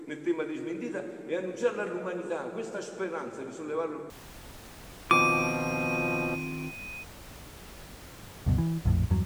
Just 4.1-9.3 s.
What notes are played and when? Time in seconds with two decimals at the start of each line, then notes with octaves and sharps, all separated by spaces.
5.11 B2 D#3 F3 C4 F4 D6 D#7
8.46 C#2 F#2 B2
8.58 E3
8.85 A#1 F2 A2
9.10 E2 G2 F#3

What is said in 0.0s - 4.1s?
nel tema di smentita, e annunciarla all'umanità. Questa speranza